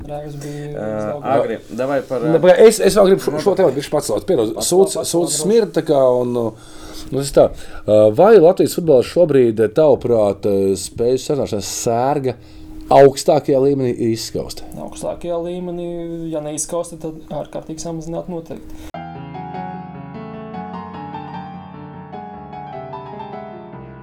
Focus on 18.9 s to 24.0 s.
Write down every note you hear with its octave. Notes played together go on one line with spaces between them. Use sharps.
E2 F5 G5
C#3
F#3 F#5 G#5
F#3 F#5 G#5
F#3
C#3
A3
A3
F#2 F#5 G#5
F#2 A#5 C6
D3 G#5 A#5
D3 G5 A5
A#5
F#2 G5 A5
F#2
D3
F#2
G#3 F#5 G#5
D2
D2 F#5 G#5
G5
C3 E5 F#5
C3 A5 B5
G#5 A#5
G#3
G5 A5
G#3 E5 F#5
F3
C2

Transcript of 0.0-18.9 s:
Raivis bija uh, Agri, davai par... Ne, pagaid, Es, es vēl gribu šo, šo tēmu viņš pacelt. Piedod, sūds, sūds smirda tā kā un. Nu, tas tā, vai Latvijas futbols šobrīd, tavuprāt, spēju sarunāšanās sērga augstākajā līmenī ir izskausta? augstākajā līmenī, ja neizskausta, tad ārkārtīgi samazināt noteikti.